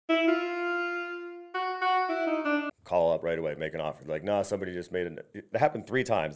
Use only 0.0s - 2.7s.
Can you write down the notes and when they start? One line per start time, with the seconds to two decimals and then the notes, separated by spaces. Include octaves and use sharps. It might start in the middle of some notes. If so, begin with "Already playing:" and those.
0.09 E4
0.28 F4
1.54 F#4
1.81 F#4
2.09 E4
2.27 D#4
2.45 D4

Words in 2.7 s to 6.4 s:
Call up right away, make an offer. Like, nah, somebody just made an. It happened three times.